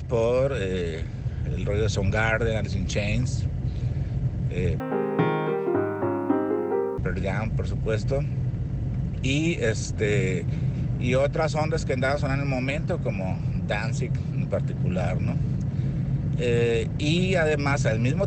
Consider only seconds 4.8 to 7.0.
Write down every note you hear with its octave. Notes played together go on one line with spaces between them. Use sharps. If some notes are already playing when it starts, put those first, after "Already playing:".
Already playing: D#3 C4
G#3 G4 A#4
A#4
D#3 F4 G#4
G3 G4 A#4
F4
G#2 D#4 G4
G#2 C#4 F4
C4 D#4 G4
F4 G#4
G3
G4 A#4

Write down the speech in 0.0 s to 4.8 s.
por eh, el rollo de Soundgarden, Alice in Chains, eh,